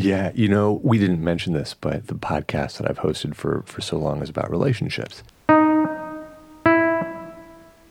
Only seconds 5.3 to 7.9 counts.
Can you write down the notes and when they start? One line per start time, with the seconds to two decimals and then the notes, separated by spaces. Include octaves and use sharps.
5.49 D#4
6.66 E4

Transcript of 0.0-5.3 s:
Yeah, you know, we didn't mention this, but the podcast that I've hosted for for so long is about relationships.